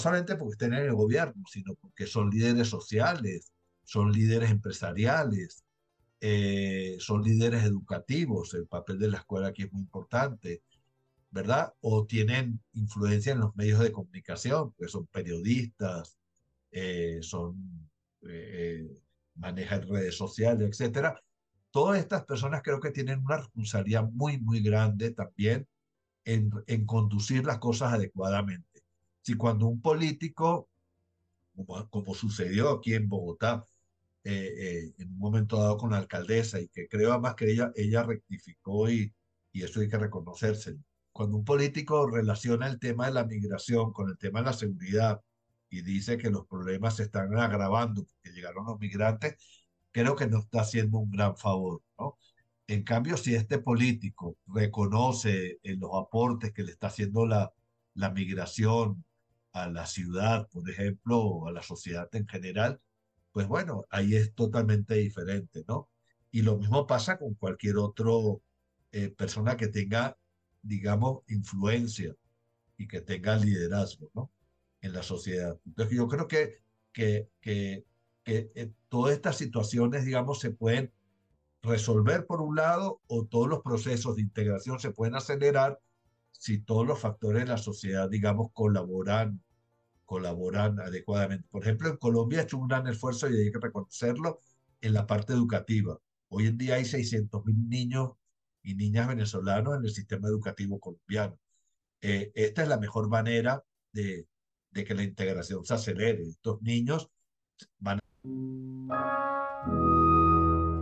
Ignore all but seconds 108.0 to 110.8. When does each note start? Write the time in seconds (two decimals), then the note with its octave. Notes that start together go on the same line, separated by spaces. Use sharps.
108.24 C3
108.90 C#4 D#5 D#6 G#6
109.66 E2 B2 G#3 D#6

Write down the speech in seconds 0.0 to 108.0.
solamente porque estén en el gobierno, sino porque son líderes sociales, son líderes empresariales, eh, son líderes educativos, el papel de la escuela aquí es muy importante, ¿verdad? O tienen influencia en los medios de comunicación, que son periodistas, eh, son, eh, manejan redes sociales, etcétera. Todas estas personas creo que tienen una responsabilidad muy, muy grande también en, en conducir las cosas adecuadamente. Si cuando un político, como, como sucedió aquí en Bogotá, eh, eh, en un momento dado con la alcaldesa y que creo además que ella, ella rectificó y, y eso hay que reconocerse. Cuando un político relaciona el tema de la migración con el tema de la seguridad y dice que los problemas se están agravando porque llegaron los migrantes, creo que no está haciendo un gran favor, ¿no? En cambio, si este político reconoce en los aportes que le está haciendo la, la migración a la ciudad, por ejemplo, o a la sociedad en general, pues bueno, ahí es totalmente diferente, ¿no? Y lo mismo pasa con cualquier otro eh, persona que tenga, digamos, influencia y que tenga liderazgo, ¿no? En la sociedad. Entonces yo creo que, que, que, que eh, todas estas situaciones, digamos, se pueden resolver por un lado o todos los procesos de integración se pueden acelerar si todos los factores de la sociedad, digamos, colaboran colaboran adecuadamente. Por ejemplo, en Colombia ha hecho un gran esfuerzo y hay que reconocerlo en la parte educativa. Hoy en día hay 600 mil niños y niñas venezolanos en el sistema educativo colombiano. Eh, esta es la mejor manera de, de que la integración se acelere. Estos niños van